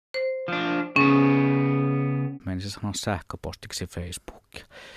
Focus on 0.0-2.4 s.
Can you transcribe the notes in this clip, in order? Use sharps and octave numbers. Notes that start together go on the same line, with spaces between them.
C5
F3 D4
C#3 B3 C#4